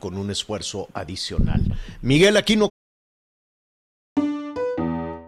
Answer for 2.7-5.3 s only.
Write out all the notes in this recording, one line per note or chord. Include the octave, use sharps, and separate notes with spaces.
D4
B4
E2